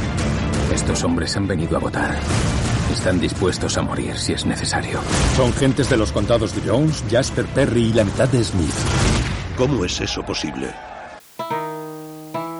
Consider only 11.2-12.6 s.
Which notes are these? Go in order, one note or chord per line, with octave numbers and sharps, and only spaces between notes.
E4
D#3 D#4
E3 E4